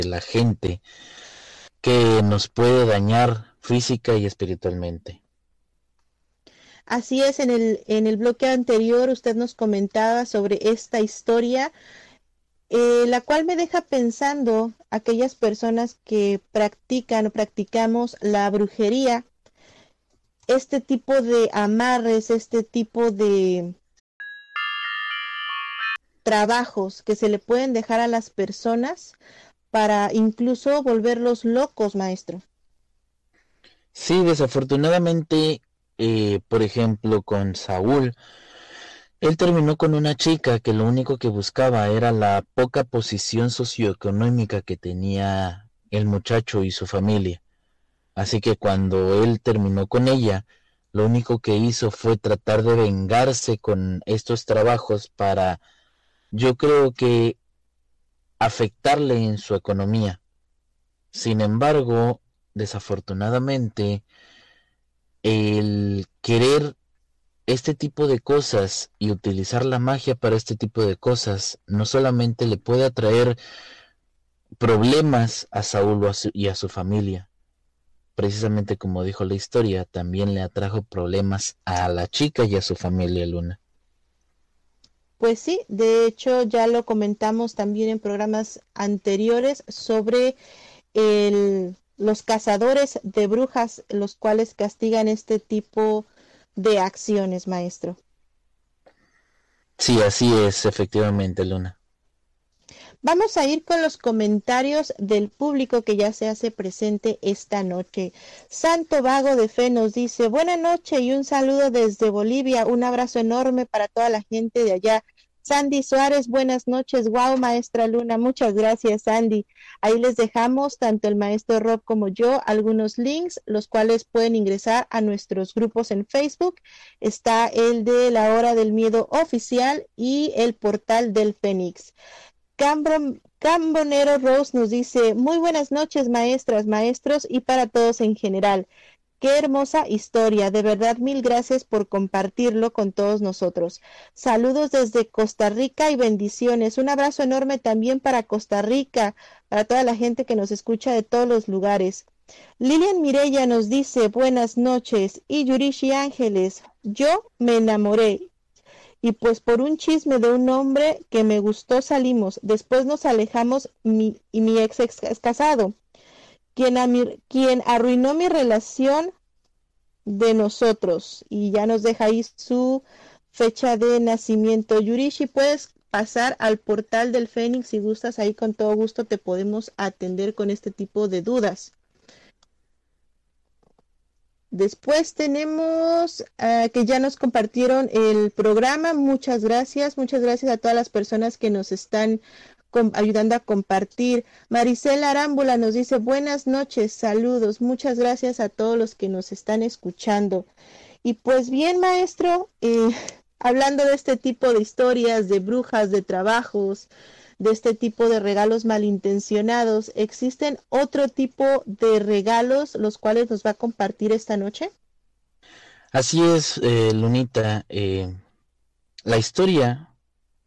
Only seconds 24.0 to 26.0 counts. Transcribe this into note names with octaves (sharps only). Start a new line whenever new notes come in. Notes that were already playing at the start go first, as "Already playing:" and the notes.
G#6
D6 D#6 F6 A6 C7 F7
F6 A#6 C7 G7
F6 D7 F#7 G7
C#6
E6 G6 A6 A#6 D#7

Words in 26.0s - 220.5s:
trabajos que se le pueden dejar a las personas para incluso volverlos locos, maestro. Sí, desafortunadamente, eh, por ejemplo, con Saúl, él terminó con una chica que lo único que buscaba era la poca posición socioeconómica que tenía el muchacho y su familia. Así que cuando él terminó con ella, lo único que hizo fue tratar de vengarse con estos trabajos para, yo creo que, afectarle en su economía. Sin embargo, desafortunadamente, el querer este tipo de cosas y utilizar la magia para este tipo de cosas no solamente le puede atraer problemas a Saúl y a su familia, precisamente como dijo la historia, también le atrajo problemas a la chica y a su familia Luna. Pues sí, de hecho ya lo comentamos también en programas anteriores sobre el los cazadores de brujas, los cuales castigan este tipo de acciones, maestro. Sí, así es, efectivamente, Luna. Vamos a ir con los comentarios del público que ya se hace presente esta noche. Santo Vago de Fe nos dice, buena noche y un saludo desde Bolivia, un abrazo enorme para toda la gente de allá. Sandy Suárez, buenas noches. Wow, maestra Luna, muchas gracias, Sandy. Ahí les dejamos, tanto el maestro Rob como yo, algunos links, los cuales pueden ingresar a nuestros grupos en Facebook. Está el de la hora del miedo oficial y el portal del Fénix. Cambonero Rose nos dice, muy buenas noches, maestras, maestros y para todos en general. Qué hermosa historia, de verdad mil gracias por compartirlo con todos nosotros. Saludos desde Costa Rica y bendiciones. Un abrazo enorme también para Costa Rica, para toda la gente que nos escucha de todos los lugares. Lilian Mirella nos dice buenas noches y Yurishi Ángeles, yo me enamoré y pues por un chisme de un hombre que me gustó salimos, después nos alejamos y mi ex es casado quien, quien arruinó mi relación de nosotros y ya nos deja ahí su fecha de nacimiento. Yurishi, puedes pasar al portal del Fénix si gustas, ahí con todo gusto te podemos atender con este tipo de dudas. Después tenemos uh, que ya nos compartieron el programa. Muchas gracias, muchas gracias a todas las personas que nos están ayudando a compartir. Maricela Arámbula nos dice buenas noches, saludos, muchas gracias a todos los que nos están escuchando. Y pues bien, maestro, eh, hablando de este tipo de historias, de brujas, de trabajos, de este tipo de regalos malintencionados, ¿existen otro tipo de regalos los cuales nos va a compartir esta noche? Así es, eh, Lunita. Eh, la historia